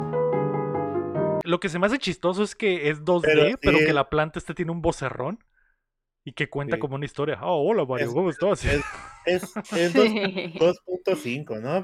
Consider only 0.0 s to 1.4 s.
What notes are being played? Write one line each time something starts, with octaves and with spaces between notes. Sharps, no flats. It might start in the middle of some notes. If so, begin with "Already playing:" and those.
Already playing: D#2 G#4
B4
D3 G3 G#4
G#4
G2 G#4
F4
D#3 G3 D#4